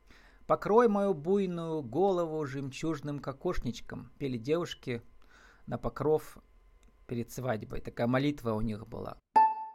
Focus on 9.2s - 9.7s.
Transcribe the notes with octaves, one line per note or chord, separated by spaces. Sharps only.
A5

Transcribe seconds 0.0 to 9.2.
«Покрой мою буйную голову жемчужным кокошничком», пели девушки на покров перед свадьбой. Такая молитва у них была.